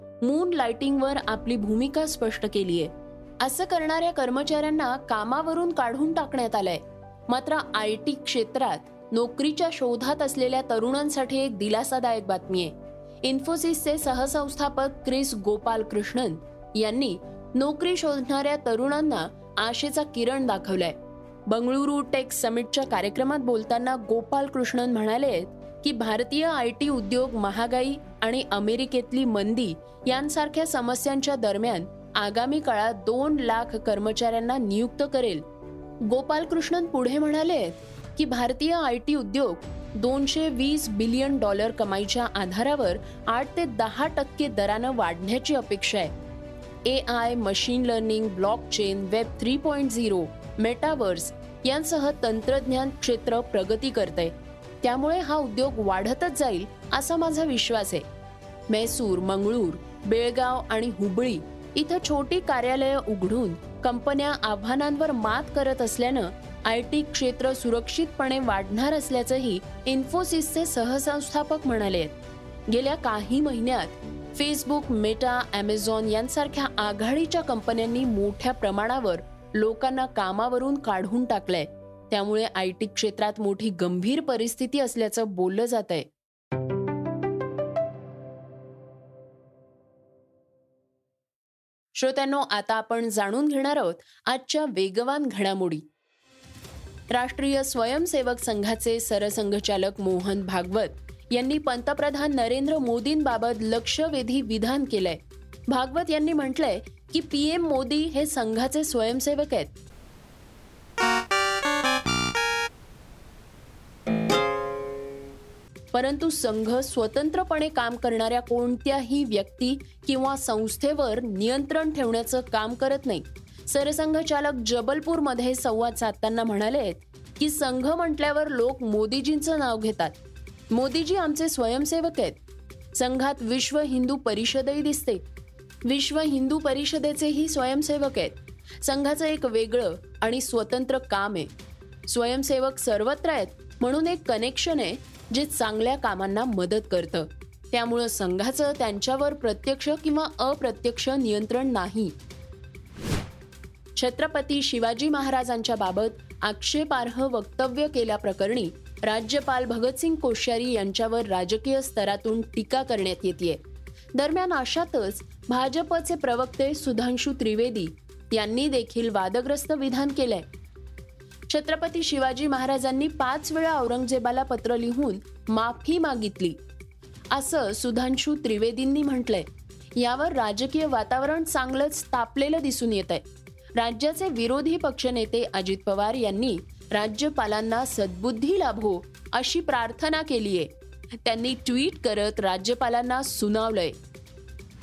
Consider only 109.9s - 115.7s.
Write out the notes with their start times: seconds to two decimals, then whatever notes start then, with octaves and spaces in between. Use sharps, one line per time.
110.98 A#3 F#4 A#4
111.31 G4 D5 F6
111.63 D4 C#5
111.84 C4 D5 G#5
112.05 B1 D6 F6
112.35 A#4 G#5
114.07 A1
114.30 C#3 G#4 C5 F5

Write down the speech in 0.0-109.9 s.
मून लाइटिंगवर आपली भूमिका स्पष्ट केली आहे. असं करणाऱ्या कर्मचाऱ्यांना कामावरून काढून टाकण्यात आलंय. मात्र आय टी क्षेत्रात नोकरीच्या शोधात असलेल्या तरुणांसाठी एक दिलासादायक बातमी आहे. इन्फोसिसचे सहसंस्थापक क्रिस गोपाल कृष्णन यांनी नोकरी शोधणाऱ्या तरुणांना आशेचा किरण दाखवलाय. बंगळुरू टेक समिटच्या कार्यक्रमात बोलताना गोपाल कृष्णन म्हणाले की भारतीय आय टी उद्योग महागाई आणि अमेरिकेतली मंदी यांसारख्या समस्यांच्या दरम्यान आगामी काळात दोन लाख कर्मचाऱ्यांना नियुक्त करेल. गोपाल कृष्णन पुढे म्हणाले की भारतीय आय टी उद्योग दोनशे वीस बिलियन डॉलर कमाईच्या आधारावर आठ ते दहा टक्के दरानं वाढण्याची अपेक्षा आहे. A I machine learning blockchain web three point zero metaverse यांसह तंत्रज्ञान क्षेत्र प्रगती करते त्यामुळे हा उद्योग वाढतच जाईल असा माझा विश्वास आहे. मैसूर मंगळूर बेळगाव आणि हुबळी इथं छोटी कार्यालयं उघडून कंपन्या आव्हानांवर मात करत असल्यानं आय टी क्षेत्र सुरक्षितपणे वाढणार असल्याचंही इन्फोसिसचे सहसंस्थापक म्हणाले. गेल्या काही महिन्यात फेसबुक मेटा अमेझॉन यांसारख्या आघाडीच्या कंपन्यांनी मोठ्या प्रमाणावर लोकांना कामावरून काढून टाकलंय. त्यामुळे आय टी क्षेत्रात मोठी गंभीर परिस्थिती असल्याचं बोललं जात आहे श्रोत्यांनो आता आपण जाणून घेणार आहोत आजच्या वेगवान घडामोडी. राष्ट्रीय स्वयंसेवक संघाचे सरसंघचालक मोहन भागवत यांनी पंतप्रधान नरेंद्र मोदींबाबत लक्षवेधी विधान केलंय. भागवत यांनी म्हटलंय की पीएम मोदी हे संघाचे स्वयंसेवक आहेत.